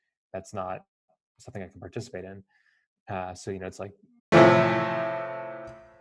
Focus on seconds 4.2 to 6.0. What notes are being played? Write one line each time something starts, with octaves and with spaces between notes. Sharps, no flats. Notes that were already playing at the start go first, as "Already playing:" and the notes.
A2 C3 E3 F3 A3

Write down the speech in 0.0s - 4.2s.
that's not something i can participate in uh so you know it's like